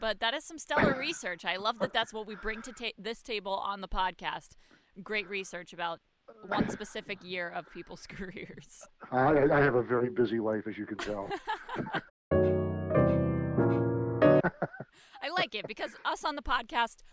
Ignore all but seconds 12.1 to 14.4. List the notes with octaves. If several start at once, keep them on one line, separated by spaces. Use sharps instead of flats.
F#2 D#3 F#3 A3 C#5
D#5
E2 C3 E3 G3 B3 C5 D5
A#2 F3 A#3 C#4 E4
D3 F#3 B3 D4 C#5 D#5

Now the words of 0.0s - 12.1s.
But that is some stellar research. I love that that's what we bring to ta- this table on the podcast. Great research about one specific year of people's careers. I, I have a very busy life, as you can tell.